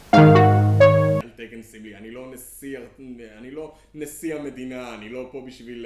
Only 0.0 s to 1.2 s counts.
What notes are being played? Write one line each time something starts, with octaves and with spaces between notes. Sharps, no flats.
G#2 D#3 F5
F#4
C#5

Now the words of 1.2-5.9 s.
על תקן סמלי, אני לא נשיא, אני לא נשיא המדינה, אני לא פה בשביל